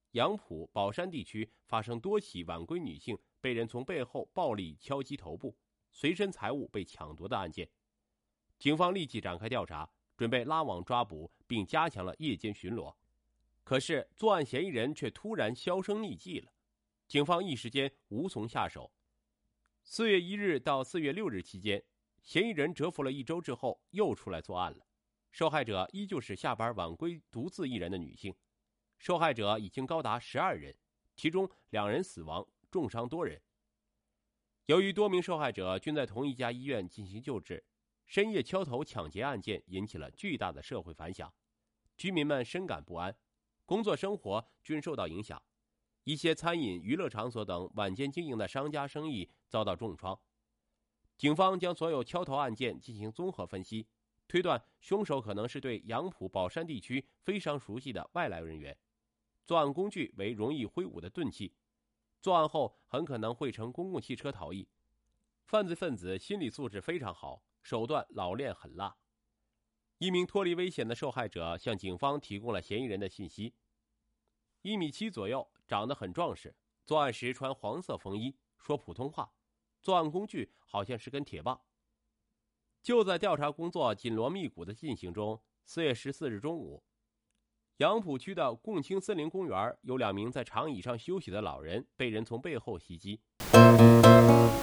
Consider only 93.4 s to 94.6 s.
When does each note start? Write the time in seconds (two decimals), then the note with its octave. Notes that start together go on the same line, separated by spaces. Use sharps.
93.53 A#2 C5 E5
93.79 A#2
94.03 A#2 C5 E5
94.29 C#4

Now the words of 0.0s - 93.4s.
杨浦宝山地区发生多起晚归女性被人从背后暴力敲击头部。随身财物被抢夺的案件，警方立即展开调查，准备拉网抓捕，并加强了夜间巡逻。可是作案嫌疑人却突然销声匿迹了，警方一时间无从下手。四月一日到四月六日期间，嫌疑人蛰伏了一周之后又出来作案了，受害者依旧是下班晚归、独自一人的女性。受害者已经高达十二人，其中两人死亡，重伤多人。由于多名受害者均在同一家医院进行救治，深夜敲头抢劫案件引起了巨大的社会反响，居民们深感不安，工作生活均受到影响，一些餐饮、娱乐场所等晚间经营的商家生意遭到重创。警方将所有敲头案件进行综合分析，推断凶手可能是对杨浦宝山地区非常熟悉的外来人员，作案工具为容易挥舞的钝器。作案后很可能会乘公共汽车逃逸，犯罪分子心理素质非常好，手段老练狠辣。一名脱离危险的受害者向警方提供了嫌疑人的信息：一米七左右，长得很壮实，作案时穿黄色风衣，说普通话，作案工具好像是根铁棒。就在调查工作紧锣密鼓的进行中，四月十四日中午。杨浦区的共青森林公园有两名在长椅上休息的老人被人从背后袭击，